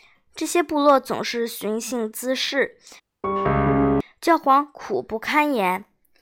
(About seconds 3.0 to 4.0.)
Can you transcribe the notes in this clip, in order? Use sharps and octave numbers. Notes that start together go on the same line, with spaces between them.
G3 C#6
C#2
C#3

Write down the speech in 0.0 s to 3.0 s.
这些部落总是寻衅滋事，